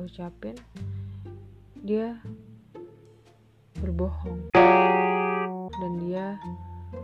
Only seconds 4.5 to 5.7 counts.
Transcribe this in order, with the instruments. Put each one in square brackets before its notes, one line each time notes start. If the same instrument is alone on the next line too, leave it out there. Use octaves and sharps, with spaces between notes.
[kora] F#3 [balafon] F4 D5 F5 [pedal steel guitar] G4 G#4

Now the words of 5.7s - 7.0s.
dan dia